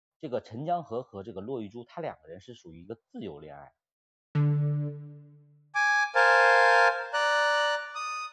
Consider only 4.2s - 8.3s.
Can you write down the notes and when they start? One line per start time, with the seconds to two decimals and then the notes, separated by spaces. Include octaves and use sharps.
4.35 D3
5.75 G#5 D6
6.15 A#4 C5 F5 G#5 A5
7.14 D5 A#5 F#6
7.95 D#6